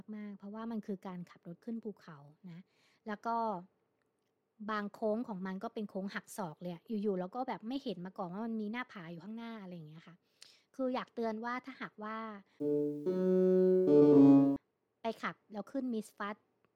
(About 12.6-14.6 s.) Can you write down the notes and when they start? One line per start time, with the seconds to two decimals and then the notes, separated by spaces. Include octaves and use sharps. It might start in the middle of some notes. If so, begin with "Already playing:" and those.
Already playing: D3
13.06 F#3
13.87 D3
14.02 D3
14.13 C#3